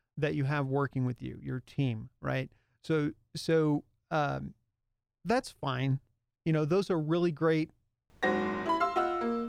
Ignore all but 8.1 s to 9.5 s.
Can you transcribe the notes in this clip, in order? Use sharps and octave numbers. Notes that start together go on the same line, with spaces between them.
F#1 G#2 F#4 C5 A#6
E4 B5
F5 C6 E6
F4 D#5 F#5 E6
A#3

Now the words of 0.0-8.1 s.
that you have working with you, your team, right? So so um, that's fine. You know, those are really great